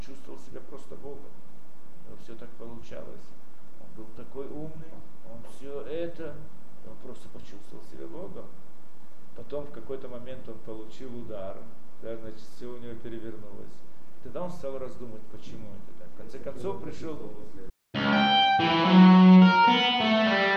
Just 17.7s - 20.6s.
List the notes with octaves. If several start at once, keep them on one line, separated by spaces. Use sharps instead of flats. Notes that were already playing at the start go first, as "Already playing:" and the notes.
C#2
G5
E3
F#3
A#4
B3
A3
G3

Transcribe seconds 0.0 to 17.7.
чувствовал себя просто Богом. Но все так получалось. Он был такой умный, он все это, он просто почувствовал себя Богом. Потом в какой-то момент он получил удар, да, значит, все у него перевернулось. Тогда он стал раздумывать, почему это так. В конце концов пришел...